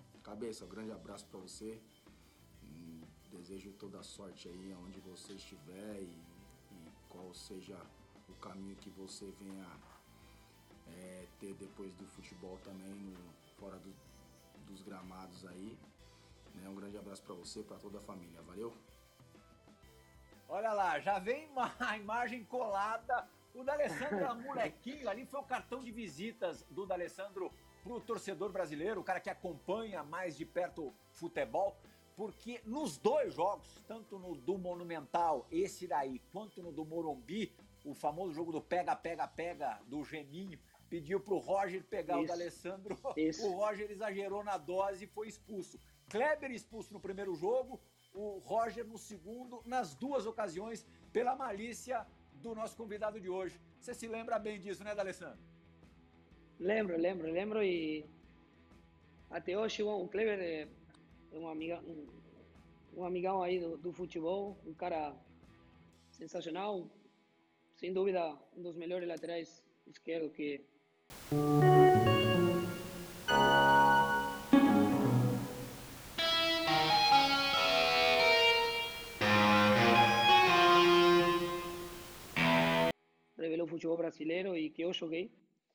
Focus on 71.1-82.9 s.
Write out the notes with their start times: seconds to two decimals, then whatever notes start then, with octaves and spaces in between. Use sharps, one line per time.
71.32 D3
71.62 F#4
71.95 A2
72.07 C#5
72.34 F3
73.28 C#2 B3 C#4 G#4 A#5 F#6
74.53 C#4
74.66 G#2
74.92 C2
75.05 B2
76.19 E4
76.67 D#3
76.90 G#5
77.12 C#4
77.54 B3 E5
78.19 A#4
79.22 G#2
79.76 A#2
79.96 G#5
80.29 F#4
80.47 F3 F4
82.38 E2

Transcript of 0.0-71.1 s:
Cabeça, um grande abraço para você. Desejo toda sorte aí onde você estiver e, e qual seja o caminho que você venha é, ter depois do futebol também no, fora do- dos gramados aí. Né? Um grande abraço para você, para toda a família. Valeu? Olha lá, já vem a imagem colada. O D'Alessandro molequinho, ali foi o cartão de visitas do D'Alessandro pro torcedor brasileiro, o cara que acompanha mais de perto futebol, porque nos dois jogos, tanto no do Monumental, esse daí, quanto no do Morumbi, o famoso jogo do pega, pega, pega do Geninho, pediu pro Roger pegar o Isso. D'Alessandro, Isso. o Roger exagerou na dose e foi expulso. Kleber expulso no primeiro jogo, o Roger no segundo, nas duas ocasiões, pela malícia do nosso convidado de hoje. Você se lembra bem disso, né, D'Alessandro? Lembro, lembro, lembro e até hoje o Kleber é um, amiga, um, um amigão aí do, do futebol, um cara sensacional, sem dúvida um dos melhores laterais esquerdos que